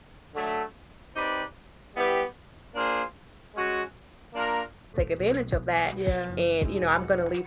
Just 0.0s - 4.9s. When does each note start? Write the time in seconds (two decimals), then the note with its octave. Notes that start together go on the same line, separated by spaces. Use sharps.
0.35 D3 F#3 A3
1.16 C4 D#4 G4 B4 D5
1.95 G3 B3 E4 G4 B4
2.75 A#3 D4 F4 G#4 C5
3.55 G#3 C#4 F#4
4.34 A#3 D4 F4 A#4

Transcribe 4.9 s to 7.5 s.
take advantage of that. Yeah. And you know, I'm gonna leave